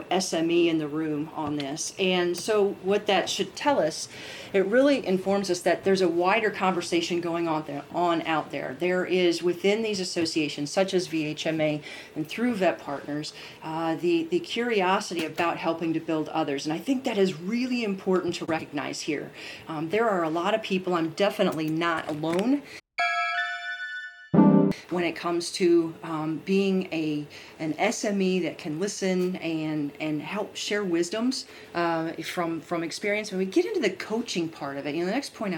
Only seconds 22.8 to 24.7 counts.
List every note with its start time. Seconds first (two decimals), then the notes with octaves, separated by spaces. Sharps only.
22.98 F5 E6 G#6 C#7 D7
23.34 F#6 A6
24.34 E3 G3 G#3 A#3 C4 D4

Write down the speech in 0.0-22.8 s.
SME in the room on this. And so, what that should tell us, it really informs us that there's a wider conversation going on there, on out there. There is within these associations, such as VHMA and through Vet Partners, uh, the, the curiosity about helping to build others. And I think that is really important to recognize here. Um, there are a lot of people, I'm definitely not alone